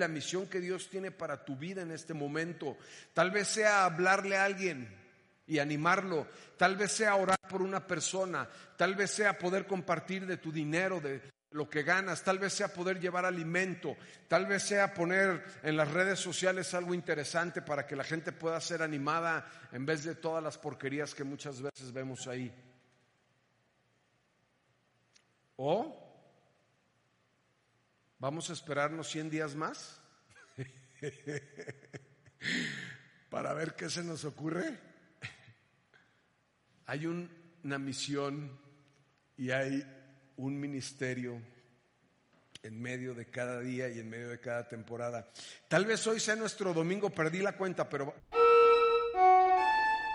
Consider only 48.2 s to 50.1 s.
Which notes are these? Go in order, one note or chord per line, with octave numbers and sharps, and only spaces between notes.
A#4 E6
F#4
A5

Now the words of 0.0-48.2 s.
la misión que Dios tiene para tu vida en este momento. Tal vez sea hablarle a alguien y animarlo, tal vez sea orar por una persona, tal vez sea poder compartir de tu dinero, de, lo que ganas, tal vez sea poder llevar alimento, tal vez sea poner en las redes sociales algo interesante para que la gente pueda ser animada en vez de todas las porquerías que muchas veces vemos ahí. O vamos a esperarnos 100 días más para ver qué se nos ocurre. Hay una misión y hay un ministerio en medio de cada día y en medio de cada temporada. Tal vez hoy sea nuestro domingo, perdí la cuenta, pero